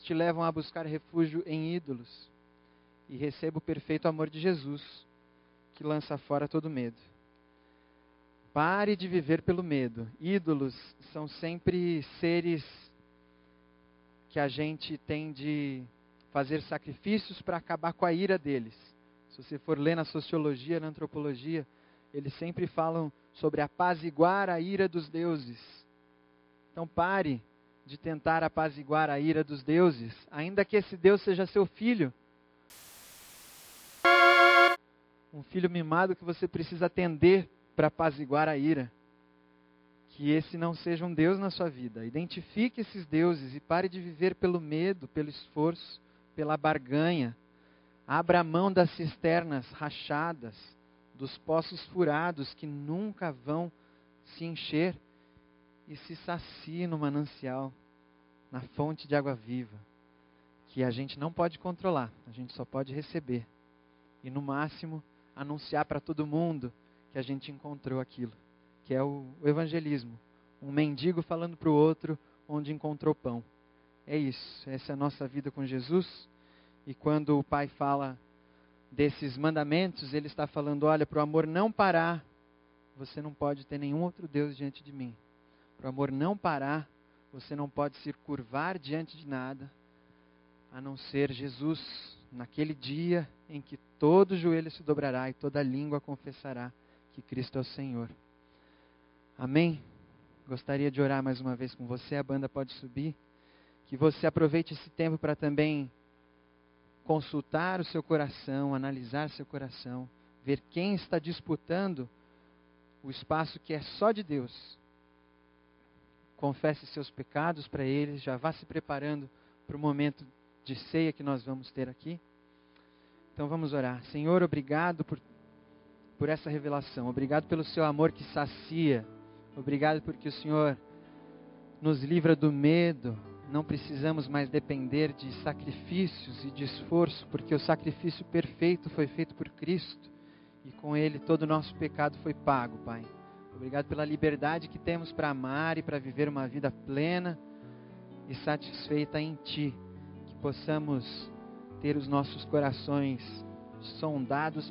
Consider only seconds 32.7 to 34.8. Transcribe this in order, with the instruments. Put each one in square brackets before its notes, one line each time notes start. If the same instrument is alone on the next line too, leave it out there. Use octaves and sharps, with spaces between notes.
[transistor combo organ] F4 C#5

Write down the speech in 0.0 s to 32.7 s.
te levam a buscar refúgio em ídolos e receba o perfeito amor de Jesus, que lança fora todo medo. Pare de viver pelo medo. Ídolos são sempre seres que a gente tem de fazer sacrifícios para acabar com a ira deles. Se você for ler na sociologia, na antropologia, eles sempre falam sobre apaziguar a ira dos deuses. Então pare de tentar apaziguar a ira dos deuses, ainda que esse Deus seja seu filho,